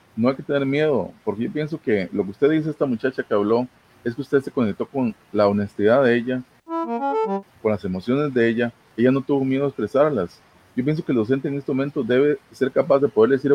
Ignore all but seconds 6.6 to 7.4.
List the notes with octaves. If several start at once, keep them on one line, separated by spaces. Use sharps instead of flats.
E4
A#3
C#4
A4
G3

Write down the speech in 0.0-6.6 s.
no hay que tener miedo, porque yo pienso que lo que usted dice, esta muchacha que habló, es que usted se conectó con la honestidad de ella,